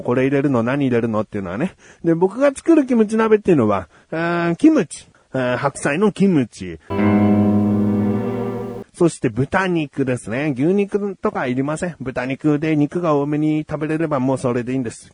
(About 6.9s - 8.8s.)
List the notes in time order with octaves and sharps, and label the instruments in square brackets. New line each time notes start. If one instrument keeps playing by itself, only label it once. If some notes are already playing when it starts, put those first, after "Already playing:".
Already playing: [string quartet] G2 G3 B3 E4
[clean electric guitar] G#2
[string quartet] A#2 G3 B3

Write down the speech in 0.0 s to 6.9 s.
これ入れるの何入れるのっていうのはね。で、僕が作るキムチ鍋っていうのは、あーキムチ。白菜のキムチ。